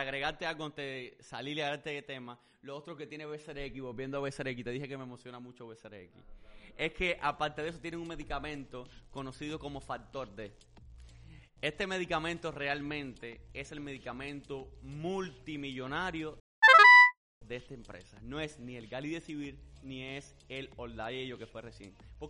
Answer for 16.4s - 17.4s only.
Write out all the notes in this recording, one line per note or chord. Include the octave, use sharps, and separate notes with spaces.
A5
C5
E5
G#4
B5